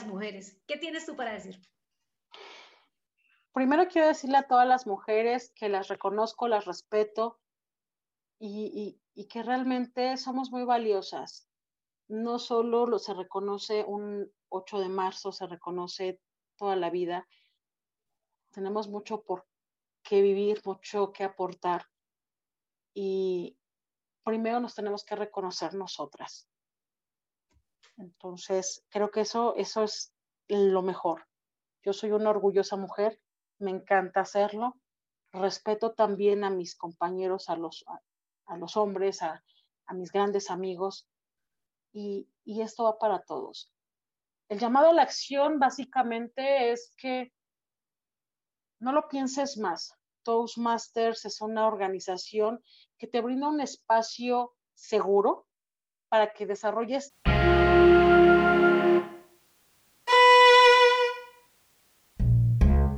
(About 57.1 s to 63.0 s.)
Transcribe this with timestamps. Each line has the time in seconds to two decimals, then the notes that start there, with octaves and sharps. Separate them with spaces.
57.27 C2 F3 G#3 F4 F5
60.09 B4
62.20 A#1
62.61 C#2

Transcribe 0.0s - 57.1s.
mujeres. ¿Qué tienes tú para decir? Primero quiero decirle a todas las mujeres que las reconozco, las respeto y, que realmente somos muy valiosas. No solo lo se reconoce un 8 de marzo, se reconoce toda la vida. Tenemos mucho por qué vivir, mucho que aportar y primero nos tenemos que reconocer nosotras. Entonces, creo que eso, eso es lo mejor. Yo soy una orgullosa mujer, me encanta hacerlo. Respeto también a mis compañeros, a los, a, los hombres, a, a, mis grandes amigos, y, y esto va para todos. El llamado a la acción básicamente es que no lo pienses más. Toastmasters es una organización que te brinda un espacio seguro para que desarrolles